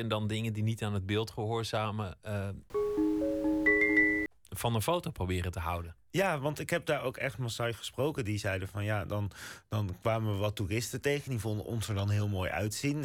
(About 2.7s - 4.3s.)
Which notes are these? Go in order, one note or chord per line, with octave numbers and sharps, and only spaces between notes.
G#4
D#4
C#5
D#4
G#4 B6
C7
D#4
B6